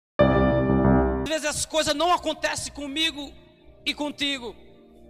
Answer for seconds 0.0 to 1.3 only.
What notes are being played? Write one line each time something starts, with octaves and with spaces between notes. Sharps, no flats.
C2 D5
C2
C2
C2
C2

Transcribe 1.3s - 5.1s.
vezes as coisas não acontecem comigo e contigo,